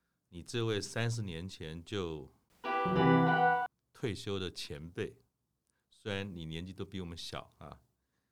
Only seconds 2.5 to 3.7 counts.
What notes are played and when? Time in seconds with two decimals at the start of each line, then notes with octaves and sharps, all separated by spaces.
2.64 E4 G4 B4
2.85 F#3
2.95 C3 E3 G4 B4 F#5 B5
3.26 G4 B4 F#5 B5